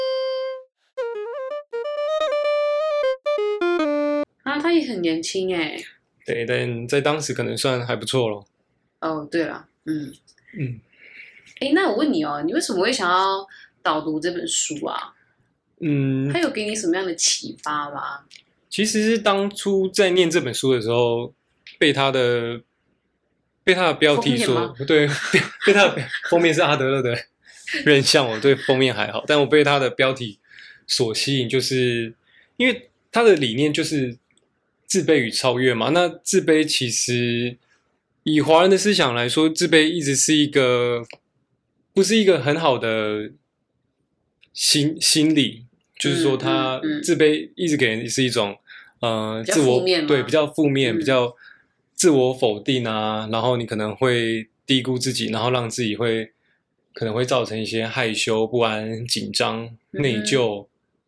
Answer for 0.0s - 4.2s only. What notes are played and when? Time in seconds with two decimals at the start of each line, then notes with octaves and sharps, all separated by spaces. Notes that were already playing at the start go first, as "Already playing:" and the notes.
Already playing: C5
0.98 C5
1.02 A#4
1.14 G#4
1.26 A#4
1.33 D5
1.38 C5
1.50 D5
1.73 A#4
1.84 D5
1.97 D5
2.08 D#5
2.20 D#5
2.27 C5
2.32 D5
2.44 D5
2.80 D#5
2.90 D5
3.03 C5
3.26 D5
3.38 G#4
3.61 F4
3.79 D#4
3.85 D4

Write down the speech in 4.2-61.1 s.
啊，他也很年轻哎。对，但在当时可能算还不错咯。哦，对了，嗯，嗯哎，那我问你哦，你为什么会想要导读这本书啊？嗯它，有给你什么样的启发吗？其实是当初在念这本书的时候，被他的被他的标题所对，被被他的封面是阿德勒的人像，我对封面还好，但我被他的标题所吸引，就是因为他的理念就是自卑与超越嘛。那自卑其实以华人的思想来说，自卑一直是一个不是一个很好的心心理，就是说他嗯嗯嗯自卑一直给人是一种呃比较自我对比较负面、嗯比较自我否定啊，然后你可能会低估自己，然后让自己会可能会造成一些害羞、不安、紧张、嗯内疚、